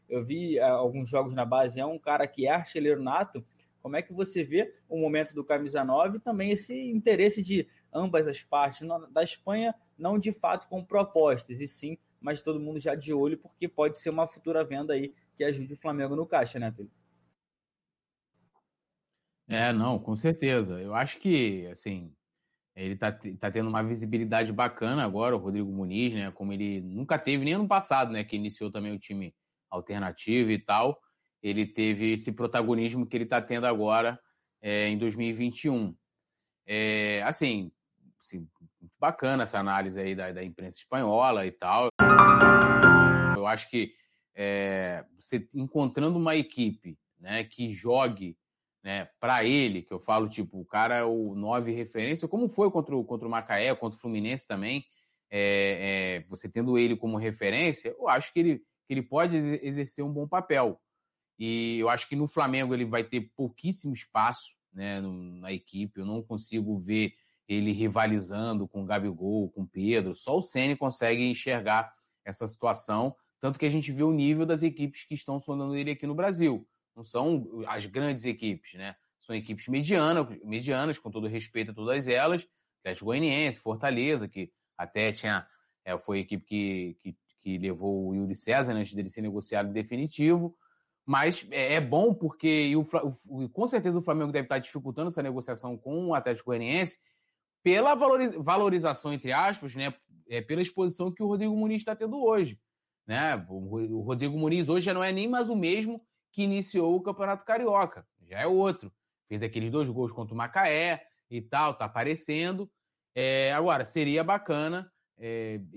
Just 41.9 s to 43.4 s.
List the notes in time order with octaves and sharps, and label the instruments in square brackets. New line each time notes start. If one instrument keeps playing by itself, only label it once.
[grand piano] C2 A#2 G3 D4 [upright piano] F6
[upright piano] D#6
D6
D#6
[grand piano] C2 A#2 G3 D4 [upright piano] F6
[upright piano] F6
[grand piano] F2 C3 F3 [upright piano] F6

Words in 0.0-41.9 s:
Eu vi uh, alguns jogos na base, é um cara que é artilheiro nato. Como é que você vê o momento do camisa 9 e também esse interesse de ambas as partes da Espanha, não de fato com propostas, e sim, mas todo mundo já de olho, porque pode ser uma futura venda aí que ajude o Flamengo no caixa, né, Túlio? É, não, com certeza. Eu acho que, assim, ele tá, tá tendo uma visibilidade bacana agora, o Rodrigo Muniz, né? Como ele nunca teve nem ano passado, né? Que iniciou também o time alternativo e tal. Ele teve esse protagonismo que ele tá tendo agora é, em 2021. É, assim, assim, bacana essa análise aí da, da imprensa espanhola e tal.